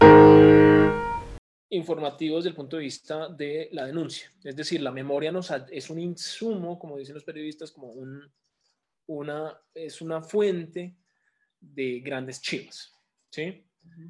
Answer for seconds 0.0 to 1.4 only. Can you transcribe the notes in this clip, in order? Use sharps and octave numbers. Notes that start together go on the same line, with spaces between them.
G#2 D#3 G#3 A#4